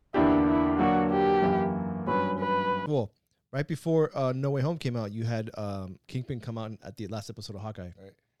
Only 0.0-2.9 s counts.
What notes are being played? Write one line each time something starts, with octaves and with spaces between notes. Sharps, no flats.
E2 D3 A#3 D4 E4 G4
E4
D3 F#3 A#3 D4 F#4
G4
F#2 E3 A#3
G2 F#3 C#4 B4
B4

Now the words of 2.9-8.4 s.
Well, right before uh, No Way Home came out, you had um, Kingpin come out at the last episode of Hawkeye, Right.